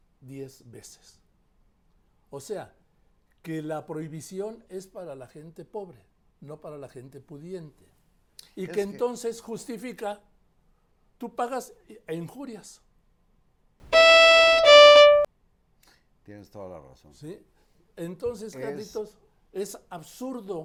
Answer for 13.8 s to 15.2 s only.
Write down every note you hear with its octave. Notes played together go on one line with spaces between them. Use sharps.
E5
D5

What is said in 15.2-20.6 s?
Tienes toda la razón. ¿sí? Entonces, Es- Carlitos, es absurdo.